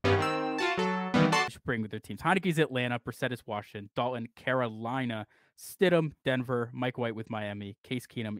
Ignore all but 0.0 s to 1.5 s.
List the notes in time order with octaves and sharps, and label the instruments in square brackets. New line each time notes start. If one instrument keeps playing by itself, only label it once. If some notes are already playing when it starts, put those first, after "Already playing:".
[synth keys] G2 D#3 G3 B3 C#4
D#3 C4 E6
F4 F#4 A5
F#3 A4
D#3 E3 G3 B3
F#4 A4 D5 A5 C6